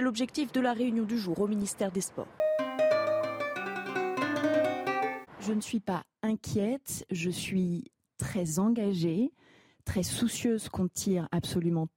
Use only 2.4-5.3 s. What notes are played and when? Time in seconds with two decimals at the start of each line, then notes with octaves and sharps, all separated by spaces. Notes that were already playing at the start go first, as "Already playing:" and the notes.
Already playing: D#5
2.59 C4
2.79 D#5
2.91 A2 D5
3.07 D#5
3.23 C4 D5
3.40 D5
3.56 G3 F#4
3.66 G4
3.76 F#4
3.86 C4 G4
3.95 F#4
4.17 C4
4.21 A2 D4
4.36 D4
4.43 D#4
4.54 C4
4.64 F#4
4.87 C4 G4
5.02 A4